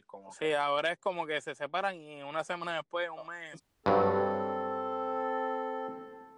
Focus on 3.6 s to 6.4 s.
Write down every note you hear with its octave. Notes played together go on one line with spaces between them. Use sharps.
G2 F#3 C4 A4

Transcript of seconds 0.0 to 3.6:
Como sí, ahora es como que se separan y una semana después, un mes.